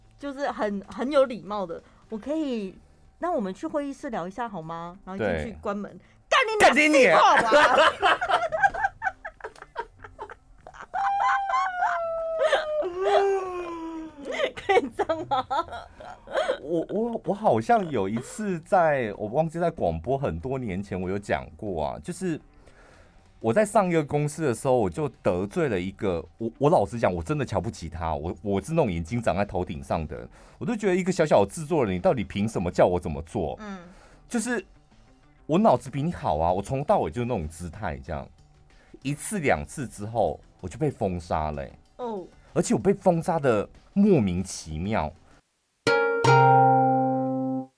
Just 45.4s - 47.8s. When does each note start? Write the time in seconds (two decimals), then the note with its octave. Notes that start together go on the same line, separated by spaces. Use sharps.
45.87 C#4 A#4
46.24 C3 G#4 A#4 A#5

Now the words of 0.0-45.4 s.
就是很很有礼貌的。我可以，那我们去会议室聊一下好吗？然后进去关门，干你你好吧。可以这样吗？我我我好像有一次在我忘记在广播很多年前我有讲过啊，就是我在上一个公司的时候，我就得罪了一个我我老实讲，我真的瞧不起他，我我是那种眼睛长在头顶上的人，我都觉得一个小小的制作人，你到底凭什么叫我怎么做？嗯，就是我脑子比你好啊，我从头到尾就是那种姿态，这样一次两次之后，我就被封杀了、欸。哦。而且我被封杀的莫名其妙，